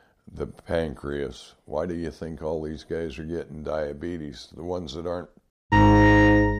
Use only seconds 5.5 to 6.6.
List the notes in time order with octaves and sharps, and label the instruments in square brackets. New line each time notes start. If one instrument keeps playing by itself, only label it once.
[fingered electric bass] G#1 [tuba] G#2 [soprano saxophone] A#5